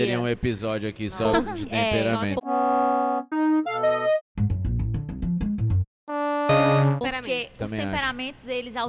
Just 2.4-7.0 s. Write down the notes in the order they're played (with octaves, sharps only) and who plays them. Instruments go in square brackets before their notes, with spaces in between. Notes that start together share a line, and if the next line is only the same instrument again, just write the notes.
[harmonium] B3 C#4
[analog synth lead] D#4
[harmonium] B2 A4 [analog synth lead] F5
[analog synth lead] D#5
[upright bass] G#2
F#2
A#1
A1
D3
C2
F3
G#3
A2
F#2
[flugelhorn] D4
[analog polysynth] C#3 [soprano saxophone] D#5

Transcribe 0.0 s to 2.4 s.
teria um episódio aqui só Nossa. de É, temperamento.